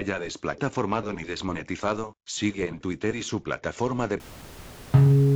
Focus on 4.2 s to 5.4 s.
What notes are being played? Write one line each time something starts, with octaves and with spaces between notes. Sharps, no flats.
C#3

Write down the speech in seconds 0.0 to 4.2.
haya desplataformado ni desmonetizado, sigue en Twitter y su plataforma de